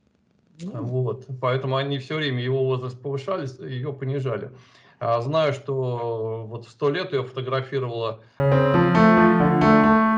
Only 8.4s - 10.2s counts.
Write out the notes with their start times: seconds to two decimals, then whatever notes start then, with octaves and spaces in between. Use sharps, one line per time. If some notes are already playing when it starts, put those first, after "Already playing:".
Already playing: C#3
8.52 C4
8.74 F3
8.95 A3
9.17 F3
9.40 D3
9.61 A3
9.84 A3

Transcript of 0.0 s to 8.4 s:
Вот. Поэтому они все время его возраст повышали, ее понижали. А, знаю, что вот в сто лет ее фотографировала